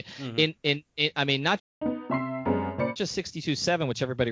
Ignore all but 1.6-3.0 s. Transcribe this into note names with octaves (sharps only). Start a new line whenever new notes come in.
B3 D#4
C3 E5 C6 C7
F#2 G3 G#3 B3 C4
A#2 A#3 C5 D5 B5 C#7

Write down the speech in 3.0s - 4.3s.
just 62-7, which everybody